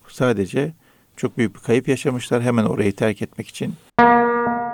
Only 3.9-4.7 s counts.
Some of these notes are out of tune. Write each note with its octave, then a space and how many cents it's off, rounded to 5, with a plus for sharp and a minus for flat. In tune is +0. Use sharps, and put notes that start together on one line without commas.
A#3 +35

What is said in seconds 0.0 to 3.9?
Sadece çok büyük bir kayıp yaşamışlar. Hemen orayı terk etmek için